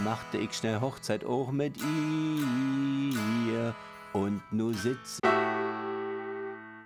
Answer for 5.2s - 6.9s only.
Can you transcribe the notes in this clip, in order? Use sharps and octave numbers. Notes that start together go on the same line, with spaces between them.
A2 F#4 G4 E5